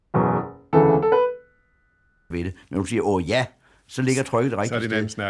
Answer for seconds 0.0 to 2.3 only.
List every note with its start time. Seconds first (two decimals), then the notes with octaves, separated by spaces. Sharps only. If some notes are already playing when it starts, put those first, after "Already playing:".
0.14 F#1 E2 B2 F#3
0.73 E1 D2 C#3 E3 A4
1.02 A4
1.12 B4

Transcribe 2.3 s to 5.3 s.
ved det. Men hun siger åh ja, så ligger trykket det rigtige sted.